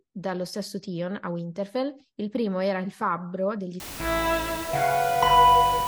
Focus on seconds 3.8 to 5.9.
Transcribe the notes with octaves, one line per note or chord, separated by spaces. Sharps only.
A1 E4
C#3 B4 F5 F#5
G1 B5